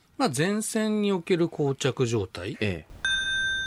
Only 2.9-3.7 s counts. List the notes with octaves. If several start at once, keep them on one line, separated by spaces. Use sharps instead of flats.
G6